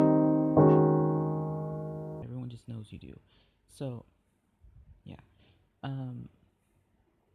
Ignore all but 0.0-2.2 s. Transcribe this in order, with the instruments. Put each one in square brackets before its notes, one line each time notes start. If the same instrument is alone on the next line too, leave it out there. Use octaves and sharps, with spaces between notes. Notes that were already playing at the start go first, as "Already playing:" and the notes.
Already playing: [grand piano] D#3 G3 C4 D#4
D#3 G#3 C#4 F#4